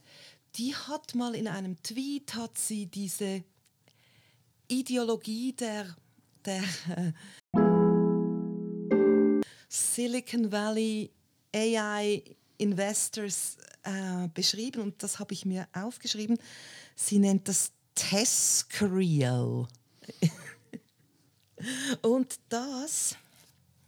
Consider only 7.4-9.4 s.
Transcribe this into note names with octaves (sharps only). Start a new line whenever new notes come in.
F3 G#3 B3 E4 G#4
A3 D4 G4 C5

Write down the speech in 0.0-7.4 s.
die hat mal in einem Tweet, hat sie diese Ideologie der, der äh,